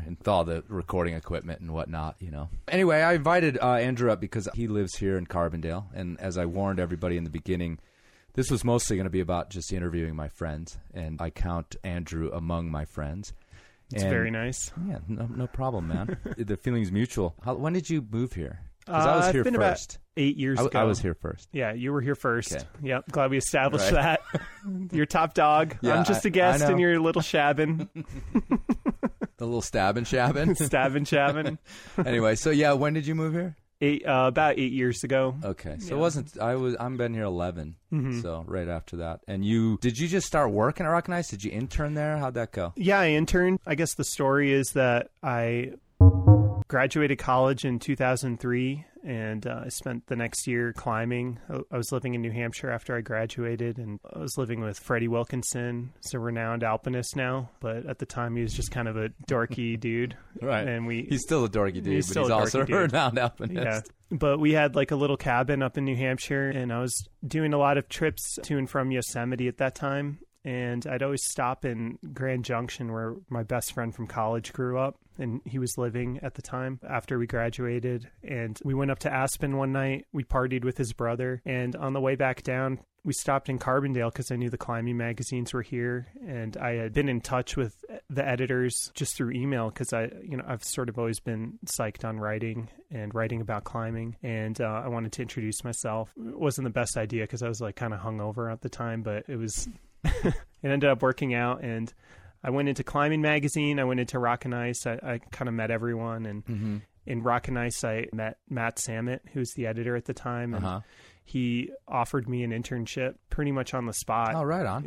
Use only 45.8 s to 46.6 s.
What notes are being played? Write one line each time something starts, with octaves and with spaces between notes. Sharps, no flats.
F#2
G#2